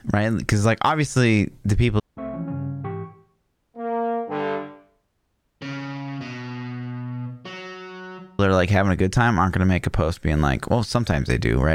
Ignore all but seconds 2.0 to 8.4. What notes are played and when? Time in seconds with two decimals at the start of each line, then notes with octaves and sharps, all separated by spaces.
2.17 C2 A3 C4 C5 E5 C#6
2.33 E3 F3 C#4
2.47 G2 C#3 C#4
2.83 G#2 E3 G4 C#6
3.76 A#3
4.28 G2 D3
5.62 C#3
6.21 B2
7.45 F#3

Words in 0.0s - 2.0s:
right? Because, like, obviously, the people